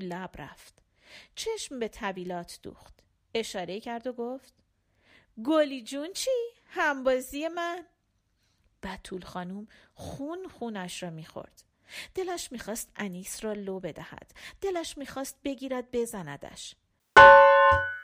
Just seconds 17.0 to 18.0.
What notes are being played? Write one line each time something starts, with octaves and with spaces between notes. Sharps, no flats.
C#5 A5 C6 F#6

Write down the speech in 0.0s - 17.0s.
لب رفت. چشم به طویلات دوخت. اشاره کرد و گفت گلی جون چی؟ همبازی من؟ بطول خانوم خون خونش را می‌خورد. دلش می‌خواست انیس را لو بدهد. دلش می‌خواست بگیرد بزندش.